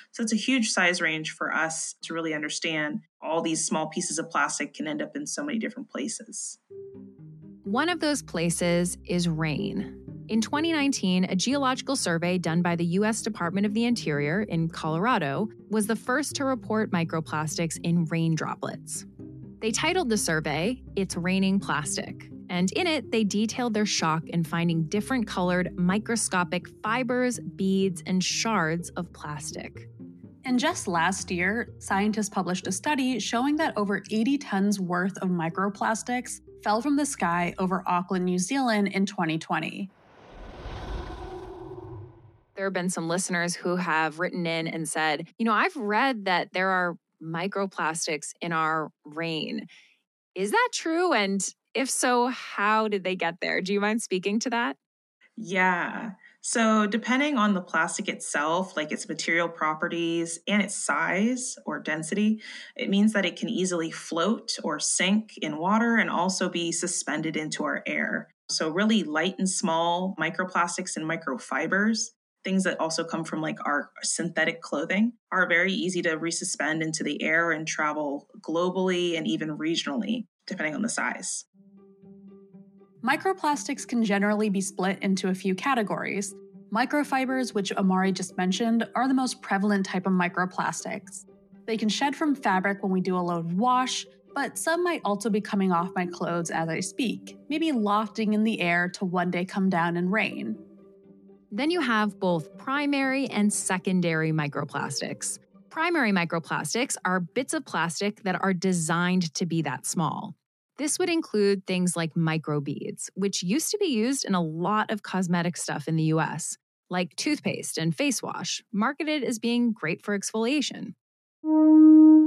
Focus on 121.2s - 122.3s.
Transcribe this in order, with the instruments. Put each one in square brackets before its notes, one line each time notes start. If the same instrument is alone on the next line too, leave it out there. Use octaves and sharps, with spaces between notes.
[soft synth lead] D#4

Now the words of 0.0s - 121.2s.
So it's a huge size range for us to really understand all these small pieces of plastic can end up in so many different places. One of those places is rain. In 2019, a geological survey done by the U.S. Department of the Interior in Colorado was the first to report microplastics in rain droplets. They titled the survey, It's Raining Plastic, and in it, they detailed their shock in finding different colored microscopic fibers, beads, and shards of plastic. And just last year, scientists published a study showing that over 80 tons worth of microplastics fell from the sky over Auckland, New Zealand in 2020. There have been some listeners who have written in and said, you know, I've read that there are microplastics in our rain. Is that true? And if so, how did they get there? Do you mind speaking to that? Yeah. So, depending on the plastic itself, like its material properties and its size or density, it means that it can easily float or sink in water and also be suspended into our air. So, really light and small microplastics and microfibers, things that also come from like our synthetic clothing, are very easy to resuspend into the air and travel globally and even regionally, depending on the size. Microplastics can generally be split into a few categories Microfibers, which Imari just mentioned, are the most prevalent type of microplastics. They can shed from fabric when we do a load wash, but some might also be coming off my clothes as I speak, maybe lofting in the air to one day come down and rain. Then you have both primary and secondary microplastics. Primary microplastics are bits of plastic that are designed to be that small. This would include things like microbeads, which used to be used in a lot of cosmetic stuff in the US, like toothpaste and face wash, marketed as being great for exfoliation.